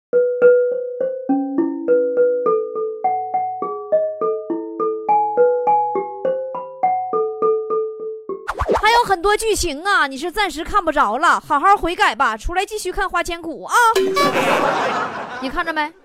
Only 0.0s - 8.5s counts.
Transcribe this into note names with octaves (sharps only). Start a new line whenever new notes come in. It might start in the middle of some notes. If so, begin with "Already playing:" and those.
B4
B4
C5
C5
C#4
E4
B4
B4
A4
A4
F#5
F#5
G#4
D#5
A4
E4
A4
G#5
B4
G#5
G4
C5
B5
F#5
A4
A4
A4
A4
G4